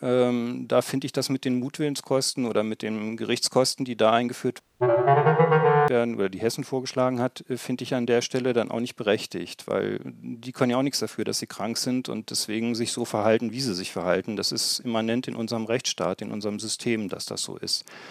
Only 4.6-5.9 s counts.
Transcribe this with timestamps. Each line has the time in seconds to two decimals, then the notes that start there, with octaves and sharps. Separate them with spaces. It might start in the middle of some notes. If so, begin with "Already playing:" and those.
4.82 B2
4.87 A#2
4.96 B2
5.06 C#3
5.15 D3
5.25 D#3
5.38 E3
5.51 D#3
5.64 D3